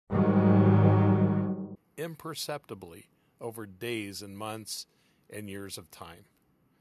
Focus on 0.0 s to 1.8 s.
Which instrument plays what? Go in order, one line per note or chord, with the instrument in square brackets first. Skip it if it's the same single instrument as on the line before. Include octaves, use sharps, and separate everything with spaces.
[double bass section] G#2 D#3 F#3 G3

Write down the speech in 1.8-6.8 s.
imperceptibly, over days and months and years of time.